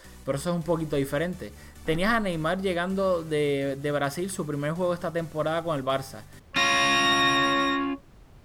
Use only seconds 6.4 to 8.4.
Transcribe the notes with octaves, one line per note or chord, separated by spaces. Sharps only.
C#4 F4 C#5 A#6